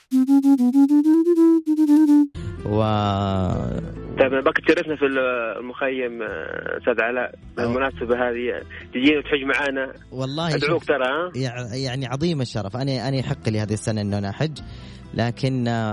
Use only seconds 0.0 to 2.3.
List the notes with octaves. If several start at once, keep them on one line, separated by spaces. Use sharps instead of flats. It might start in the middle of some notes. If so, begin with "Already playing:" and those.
C4
C#4
C#4
B3
C#4
D4
D#4
E4
F4
E4
D#4
D#4
D4
D#4
D4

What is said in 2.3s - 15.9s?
و طيب باك تشرفنا في المخيم أستاذ علاء. بالمناسبة هذه تجينا وتحج معانا. والله أدعوك شوف، ترى يعني عظيم الشرف. أنا أنا يحق لي هذه السنة أنه أنا أحج لكن